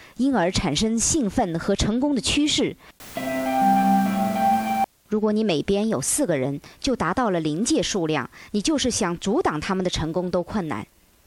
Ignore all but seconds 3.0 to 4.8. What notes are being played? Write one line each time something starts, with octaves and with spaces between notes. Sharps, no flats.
C3 E5
G5
G3
G5
A2 E5
G5
A2
G5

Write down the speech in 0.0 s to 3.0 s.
因而产生兴奋和成功的趋势。